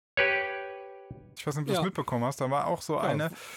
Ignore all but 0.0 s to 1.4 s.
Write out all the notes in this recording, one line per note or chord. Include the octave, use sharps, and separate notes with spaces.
G4 B4 C#5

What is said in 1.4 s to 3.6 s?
Ich weiß nicht, ob du ja. das mitbekommen hast. Da war auch so ja. eine,